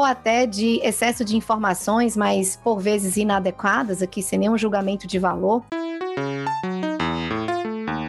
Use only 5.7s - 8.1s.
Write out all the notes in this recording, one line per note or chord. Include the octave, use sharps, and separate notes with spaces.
E4
F#4
C#3
A5
F#3
D#4
E2
A2
F4
A3
D#2